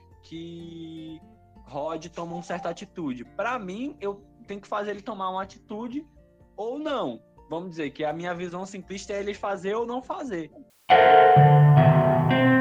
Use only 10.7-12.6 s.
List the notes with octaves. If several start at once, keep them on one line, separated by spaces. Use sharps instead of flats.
A4 A#4 C5 E5 F#5
D3
B2 D#3 E5
C4